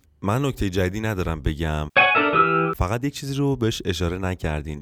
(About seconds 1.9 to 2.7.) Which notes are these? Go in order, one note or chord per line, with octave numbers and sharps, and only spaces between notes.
C#5 F#5 G#5
D4 A4 A#4 E5
E3 G4 E6 F6